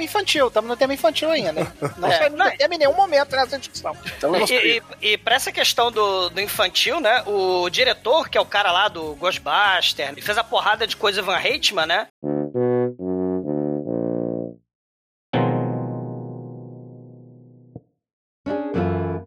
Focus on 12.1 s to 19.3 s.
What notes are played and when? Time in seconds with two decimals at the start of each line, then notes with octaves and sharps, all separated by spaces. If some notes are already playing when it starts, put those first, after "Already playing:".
12.23 D2
12.54 B2
12.99 F#2
13.44 D2
13.86 A#1
15.33 B2 D#3 F3 F#3 G#3 C4
18.46 C#4 D4 E4 G#4
18.74 F#2 E3 A3 C#4 E4 F4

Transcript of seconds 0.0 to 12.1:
infantil, estamos no tema infantil ainda. Não É, saímos não, tema em nenhum momento nessa discussão. Então, E, e, e pra essa questão do, do infantil, né? O diretor, que é o cara lá do Ghostbuster, ele fez a porrada de coisa Van Reitman, né?